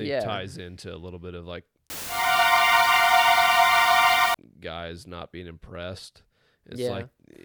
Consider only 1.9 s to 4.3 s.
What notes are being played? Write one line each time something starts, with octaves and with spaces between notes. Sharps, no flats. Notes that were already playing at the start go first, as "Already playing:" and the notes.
F5 F#5 A#5 C6 D6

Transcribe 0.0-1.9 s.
think yeah. ties into a little bit of like